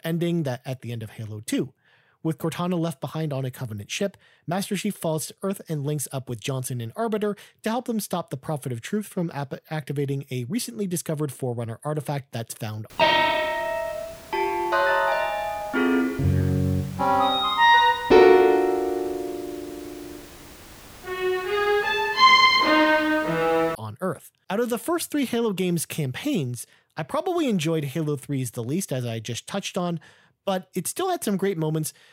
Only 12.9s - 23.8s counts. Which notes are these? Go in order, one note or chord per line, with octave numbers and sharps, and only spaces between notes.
D#5 E5 A#5
F4 G4 A5
C#5 E5 A5 C6 D#6 F#6
D#5 E5 A#5 A6
D#5 G#5
C4 E4 F4 G#4 A4
F#2 C#3
G3 C4 C#4
D#6
C6
A#5
B4
D4 F4 F#4 A4 A#4
F#4
G#4
A5
C6
D#4
E3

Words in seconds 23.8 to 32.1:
on Earth. Out of the first three Halo games campaigns, I probably enjoyed Halo 3's the least, as I just touched on, but it still had some great moments,